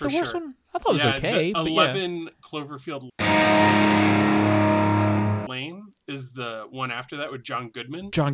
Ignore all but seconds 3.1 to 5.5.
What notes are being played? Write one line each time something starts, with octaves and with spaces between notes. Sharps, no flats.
G#2 F3 D#4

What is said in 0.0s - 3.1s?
the worst sure. one. I thought it was yeah, okay, but yeah. Eleven Cloverfield